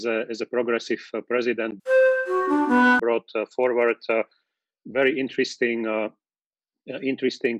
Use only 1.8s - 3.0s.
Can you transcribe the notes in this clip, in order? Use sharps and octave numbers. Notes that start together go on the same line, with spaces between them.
C5
F#4
D4
B3